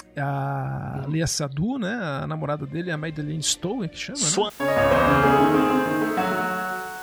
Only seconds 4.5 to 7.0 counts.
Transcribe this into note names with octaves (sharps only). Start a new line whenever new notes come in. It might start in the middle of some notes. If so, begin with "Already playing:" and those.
C#3 C#5
D#5
C#2 C#5
E2 C5
C#3
A3 G#4
D#3
C4 G#4
C4
D#3
A3
F#3 F#4
F#3